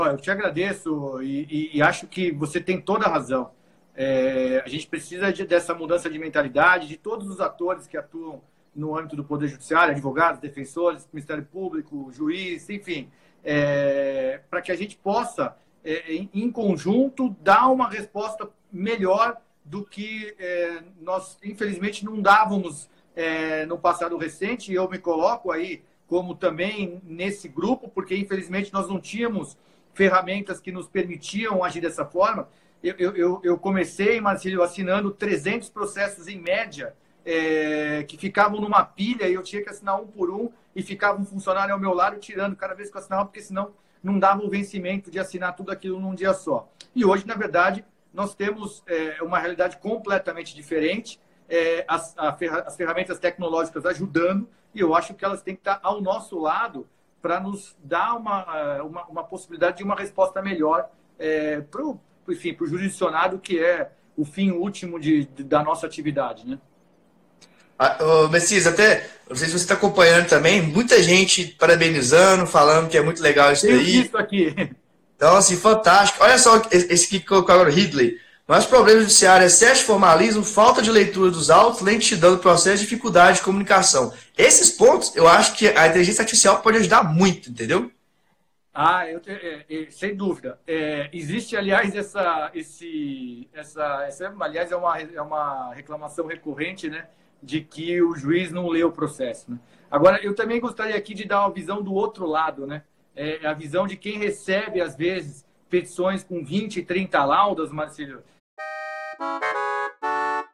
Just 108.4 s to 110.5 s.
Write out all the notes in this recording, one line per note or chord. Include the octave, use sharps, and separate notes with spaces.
D#5 G5
C#4 E4
A4 C5 C#5 D#5 F#5 C6
G#4 B4 C#5
D4 F#4 A4 A5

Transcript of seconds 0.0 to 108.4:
Eu te agradeço e, e, e acho que você tem toda a razão. É, a gente precisa de, dessa mudança de mentalidade de todos os atores que atuam no âmbito do Poder Judiciário, advogados, defensores, Ministério Público, juiz, enfim, é, para que a gente possa, é, em, em, conjunto, dar uma resposta melhor do que é, nós, infelizmente, não dávamos é, no passado recente. Eu me coloco aí como também nesse grupo, porque, infelizmente, nós não tínhamos ferramentas que nos permitiam agir dessa forma. Eu, eu, eu comecei, Marcílio, assinando 300 processos em média é, que ficavam numa pilha e eu tinha que assinar um por um e ficava um funcionário ao meu lado tirando cada vez que eu assinava, porque senão não dava o vencimento de assinar tudo aquilo num dia só. E hoje, na verdade, nós temos é, uma realidade completamente diferente, é, as, as, ferramentas tecnológicas ajudando, e eu acho que elas têm que estar ao nosso lado para nos dar uma, uma, uma, possibilidade de uma resposta melhor é, para o jurisdicionado, que é o fim último de, de da nossa atividade. Né? Ah, Messias, até, não sei se você está acompanhando também, muita gente parabenizando, falando que é muito legal isso Tenho daí. isso aqui. Então, assim, fantástico. Olha só esse que colocou agora, Ridley. Mas problemas judiciários, excesso de formalismo, falta de leitura dos autos, lentidão do processo, dificuldade de comunicação. Esses pontos, eu acho que a inteligência artificial pode ajudar muito, entendeu? Ah, eu, é, é, sem dúvida. É, existe, aliás, essa, esse, essa, essa, aliás, é uma, é uma reclamação recorrente, né? de que o juiz não lê o processo. Né? Agora, eu também gostaria aqui de dar uma visão do outro lado, né? É a visão de quem recebe, às vezes, petições com 20, 30 laudas, Marcelo,